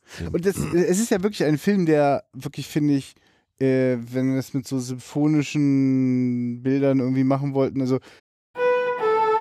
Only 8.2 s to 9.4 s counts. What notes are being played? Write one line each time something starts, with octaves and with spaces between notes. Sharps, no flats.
B4
A4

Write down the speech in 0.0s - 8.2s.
Und das, es ist ja wirklich ein Film, der wirklich, finde ich, äh, wenn wir das mit so symphonischen Bildern irgendwie machen wollten, also